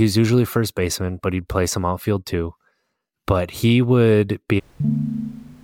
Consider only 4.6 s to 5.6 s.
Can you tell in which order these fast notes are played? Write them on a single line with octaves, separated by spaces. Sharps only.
D3 A3 B3